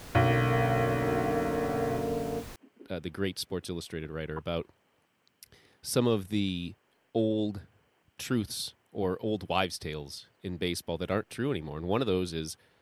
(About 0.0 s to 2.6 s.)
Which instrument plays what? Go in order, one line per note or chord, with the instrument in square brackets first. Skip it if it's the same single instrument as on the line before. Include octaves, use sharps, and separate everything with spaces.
[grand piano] B1 [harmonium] F#2 D3 A#3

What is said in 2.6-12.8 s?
uh, the great Sports Illustrated writer about some of the old truths or old wives' tales in baseball that aren't true anymore. And one of those is